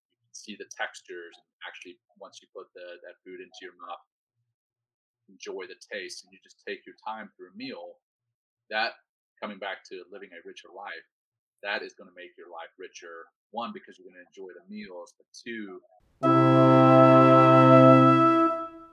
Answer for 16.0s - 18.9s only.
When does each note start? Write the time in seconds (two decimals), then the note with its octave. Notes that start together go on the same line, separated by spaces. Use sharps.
16.24 C3 E4 E5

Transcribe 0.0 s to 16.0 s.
you can see the textures, and actually once you put the that food into your mouth, enjoy the taste, and you just take your time through a meal. That coming back to living a richer life, that is going to make your life richer. One, because you're going to enjoy the meals, but two,